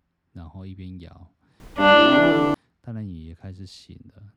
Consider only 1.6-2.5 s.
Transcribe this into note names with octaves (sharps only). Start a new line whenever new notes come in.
G2 D4
A2
C3
E3
D3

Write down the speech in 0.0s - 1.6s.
然后一边摇，